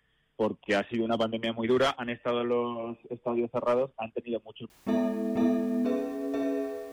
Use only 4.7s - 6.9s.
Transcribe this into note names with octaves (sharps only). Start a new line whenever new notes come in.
G#3 B3 E4 A4 E5
G#3 B3 E4 A4 E5
C#4 G#4 B4 E5
C#4 G#4 B4 E5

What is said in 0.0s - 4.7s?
porque ha sido una pandemia muy dura, han estado los estadios cerrados, han tenido muchos